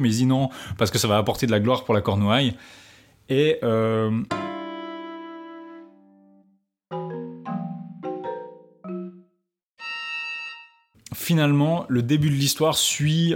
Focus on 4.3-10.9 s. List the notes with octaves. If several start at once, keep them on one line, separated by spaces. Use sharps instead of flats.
G3 D4 E4 F4
E3 F#4 C5 G#5 B5
B3 A#4
E3 F#3 G3 A#3 G5 C6
D#4 F#4 C5 G5
A4 B4 C5 A#5
F#3 F4
A#5 E6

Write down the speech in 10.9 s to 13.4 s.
finalement, le début de l'histoire suit.